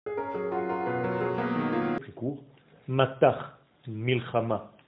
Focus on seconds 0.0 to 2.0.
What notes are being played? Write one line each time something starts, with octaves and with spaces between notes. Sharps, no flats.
G#4
C#4 A#4
F#3 G#4
F4 F#4
F4 A#4
B2 B4
F#3 A#4
F#3 G#4
A#3 B3
D#3
A#3 F4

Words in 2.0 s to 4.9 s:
très court. Matach, Milchama.